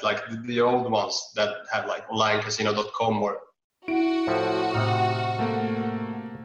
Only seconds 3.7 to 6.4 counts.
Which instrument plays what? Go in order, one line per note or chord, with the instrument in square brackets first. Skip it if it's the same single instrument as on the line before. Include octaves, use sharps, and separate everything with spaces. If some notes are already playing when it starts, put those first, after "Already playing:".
[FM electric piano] E4 [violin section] F#4 [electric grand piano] D7
[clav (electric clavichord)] A2 F3
[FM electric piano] A2 F6 [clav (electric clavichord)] C3 D#4
[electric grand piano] A3 A#3